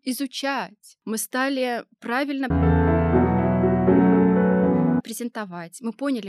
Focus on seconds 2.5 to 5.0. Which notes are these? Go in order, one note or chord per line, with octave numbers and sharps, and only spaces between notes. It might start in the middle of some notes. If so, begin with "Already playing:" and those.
Already playing: E2 C#3 E3
A4
E4
B2 F#3 B3 F#4
E4
F#4
F#2 F#3 A3 C#4 F#4
A4
B4
F#2 E3 B3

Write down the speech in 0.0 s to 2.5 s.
изучать, мы стали правильно